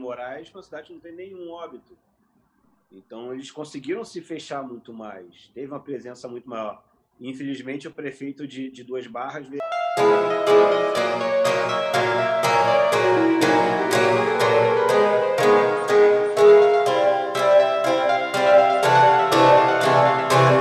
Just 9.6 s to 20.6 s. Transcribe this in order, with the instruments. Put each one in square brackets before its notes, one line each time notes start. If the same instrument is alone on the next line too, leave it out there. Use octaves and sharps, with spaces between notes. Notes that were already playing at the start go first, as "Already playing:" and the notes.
Already playing: [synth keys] E5
F5
[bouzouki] F3 G#3 B3 E4 [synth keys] F5
[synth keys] E5
D#5
[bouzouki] F3 G#3 B3 E4 [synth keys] D5
[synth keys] D#5
[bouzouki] A#2 F#3 A#3 [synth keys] D5
[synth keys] C#5
[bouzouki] A#2 F#3 A#3 [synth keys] D#5
[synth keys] E5
[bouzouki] A#2 F#3 A#3 [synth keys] F5
[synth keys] E5
[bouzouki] A#2 F#3 A#3 [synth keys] D#5
[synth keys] C#5
D5
[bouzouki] A#2 F#3 A#3 [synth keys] G#4
[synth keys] F#4
E4
E4
[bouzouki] A#2 F#3 A#3 [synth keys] D#4
[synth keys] E4
F#4
G4
[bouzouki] A#2 F#3 A#3 [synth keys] G4
[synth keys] G4
G#4
A4
B4
[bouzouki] A#2 F#3 A#3 [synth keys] A#4
[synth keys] A4
A#4
B4
[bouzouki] D#3 G#3 B3 [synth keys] C5
[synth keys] B4
C5
[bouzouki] D#3 G#3 B3 [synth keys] F5
[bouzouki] D#3 G#3 B3
[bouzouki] D#3 G#3 B3 [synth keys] E5
[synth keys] F5
F5
F5
[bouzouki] G3 C4 E4
[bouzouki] G3 C4 E4 [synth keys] E5
[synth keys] E5
[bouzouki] G3 C4 E4 [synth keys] F5
[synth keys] F5
[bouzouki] G3 C4 E4 [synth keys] F5
[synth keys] E5
F5
F5
[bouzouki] C3 E3 A3 D4
[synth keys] F#5
F5
E5
[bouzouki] C3 E3 A3 D4
[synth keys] D#5
F5
F#5
[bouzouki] C3 E3 A3 D4 [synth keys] F5
[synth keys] E5
F5
E5
[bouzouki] C3 E3 A3 D4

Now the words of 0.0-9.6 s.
Moraes, uma cidade que não tem nenhum óbito. Então, eles conseguiram se fechar muito mais. Teve uma presença muito maior. Infelizmente, o prefeito de, de Duas Barras veio